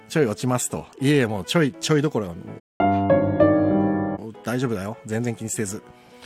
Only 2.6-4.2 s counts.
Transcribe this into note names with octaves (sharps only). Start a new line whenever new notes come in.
G2 F5
G#1 C#5
D#3 D5
G3